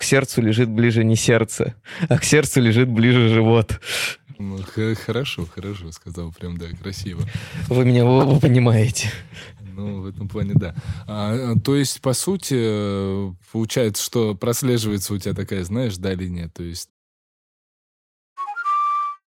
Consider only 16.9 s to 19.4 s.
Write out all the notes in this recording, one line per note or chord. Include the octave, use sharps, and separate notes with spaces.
C#6
G#5
F6
D6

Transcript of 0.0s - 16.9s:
сердцу лежит ближе не сердце, а к сердцу лежит ближе живот. Ну, хорошо, хорошо, сказал прям, да, красиво. Вы меня оба понимаете. Ну, в этом плане, да. А, то есть, по сути, получается, что прослеживается у тебя такая, знаешь, да, линия. То есть